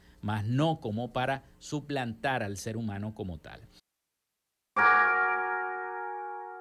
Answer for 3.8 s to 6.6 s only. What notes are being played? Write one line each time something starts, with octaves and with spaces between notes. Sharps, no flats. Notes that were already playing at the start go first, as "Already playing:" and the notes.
F#4 A#4 G#5 D6